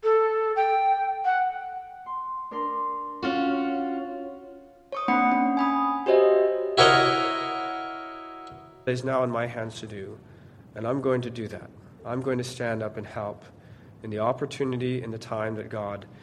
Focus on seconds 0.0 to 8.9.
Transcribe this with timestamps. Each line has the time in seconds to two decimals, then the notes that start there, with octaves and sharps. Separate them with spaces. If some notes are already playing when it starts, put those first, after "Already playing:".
0.04 A4
0.56 G5
1.25 F#5
2.06 C6
2.51 D4 A#4 C6
3.23 C#4 F4 F#4
4.92 C#5 C#6 D#6
5.08 A#3 C4 D4 F#5 B5 C#7
5.32 C#4
5.57 G#5 B5 D#6
6.06 F#4 G4 C5 C#5 D#5 E5
6.78 E4 F#4 A#4 C#5 D#5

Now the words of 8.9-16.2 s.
is now in my hands to do, and I'm going to do that. I'm going to stand up and help in the opportunity and the time that God